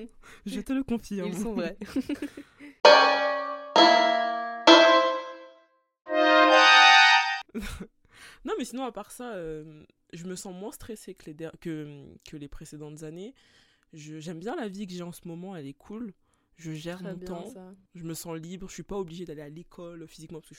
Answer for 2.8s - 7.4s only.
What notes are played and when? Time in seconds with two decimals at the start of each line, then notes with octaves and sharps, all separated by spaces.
2.85 C#4 D5 G5 G#5
3.76 A#3 E4
4.67 E4 C5 E5
6.08 D#4 F4 C5 D#5
6.48 F#5 G5 A5 A#5 D#6 G6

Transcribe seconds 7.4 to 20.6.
Non, mais sinon, à part ça, euh, je me sens moins stressée que les, der- que, que les précédentes années. Je- J'aime bien la vie que j'ai en ce moment, elle est cool. Je gère Très mon temps, ça. je me sens libre, je suis pas obligée d'aller à l'école physiquement parce que je